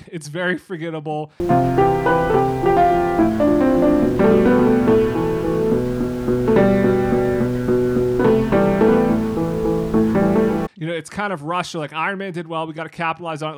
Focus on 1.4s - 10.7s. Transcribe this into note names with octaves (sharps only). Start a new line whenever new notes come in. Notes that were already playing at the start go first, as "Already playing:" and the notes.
Already playing: F3
C3 F4
E3 G4
E3 B4
A4
C3 G4
F3 G4
F4
F3
A2 E4
D4
F3
C4
F3
D4
B2
G3
A3
B2
B3
B2
A3
A2 A3
E3
E3
B2
B2
B2
A3
B2 G3
B2
B2
B2
B2
B2
B3
C3 A3
E3 G3
E3 A3
B3
A3
A2
E3
E3
A2 A3
G3
E3
A3
E3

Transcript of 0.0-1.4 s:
It's very forgettable.